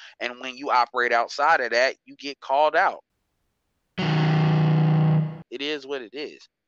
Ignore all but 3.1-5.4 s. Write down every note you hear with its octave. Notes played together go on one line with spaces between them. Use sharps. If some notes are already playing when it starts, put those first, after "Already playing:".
D#3 F#3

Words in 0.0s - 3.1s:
And when you operate outside of that, you get called out.